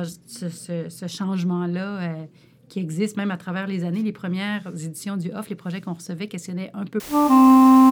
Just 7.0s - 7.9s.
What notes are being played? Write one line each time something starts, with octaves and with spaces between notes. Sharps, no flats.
D4
C4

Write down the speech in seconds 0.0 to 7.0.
ce, ce changement-là. Euh, qui existe même à travers les années. Les premières éditions du Off, les projets qu'on recevait questionnaient un peu